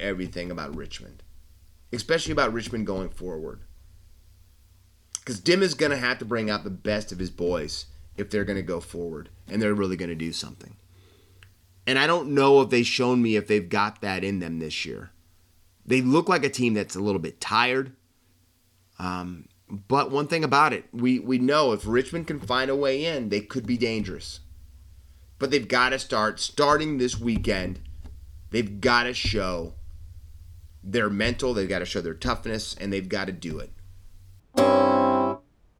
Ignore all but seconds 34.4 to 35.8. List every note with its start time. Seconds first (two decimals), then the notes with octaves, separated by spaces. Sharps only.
34.57 G2 C4 C#4 E4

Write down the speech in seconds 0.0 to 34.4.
everything about Richmond, especially about Richmond going forward. Because Dim is gonna have to bring out the best of his boys if they're gonna go forward, and they're really gonna do something. And I don't know if they've shown me if they've got that in them this year. They look like a team that's a little bit tired. Um, but one thing about it, we, we know if Richmond can find a way in, they could be dangerous. But they've got to start starting this weekend. They've got to show their mental, they've got to show their toughness, and they've got to do it.